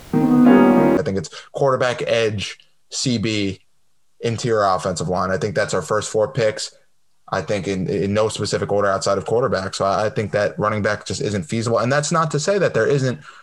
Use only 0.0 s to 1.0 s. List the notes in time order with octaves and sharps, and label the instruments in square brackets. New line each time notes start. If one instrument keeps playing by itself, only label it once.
[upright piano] D#3 [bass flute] B3
[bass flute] C4
B3
[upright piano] G3 A#3 C#4 F4
D#3